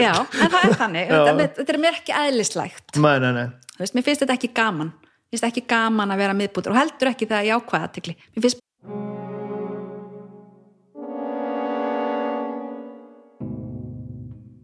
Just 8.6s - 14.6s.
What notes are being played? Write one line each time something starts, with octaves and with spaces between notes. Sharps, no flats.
C3 F#3 G#3
A#3 B3 C#4 D4 G#4
D2 G#2 B2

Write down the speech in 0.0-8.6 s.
já, en það er þannig. Þetta, er mér ekki eðlislægt Nei, nei, nei. Þú veist, mér finnst þetta ekki gaman. Mér finnst ekki gaman að vera miðbútur og heldur ekki það jákvæða aðtikli mér finnst